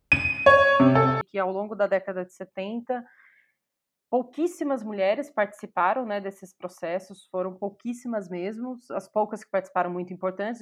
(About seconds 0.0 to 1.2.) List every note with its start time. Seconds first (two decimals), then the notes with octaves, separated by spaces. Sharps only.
0.12 D#7
0.46 C#5
0.80 C3
0.95 A4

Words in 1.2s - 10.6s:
que ao longo da década de 70, pouquíssimas mulheres participaram né, desses processos, foram pouquíssimas mesmo, as poucas que participaram muito importantes,